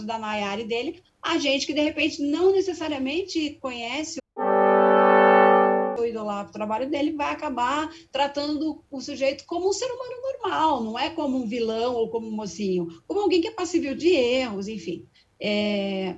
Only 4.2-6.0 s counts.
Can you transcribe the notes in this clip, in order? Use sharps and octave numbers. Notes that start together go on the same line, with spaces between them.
G3 B3 C#4 G4 A4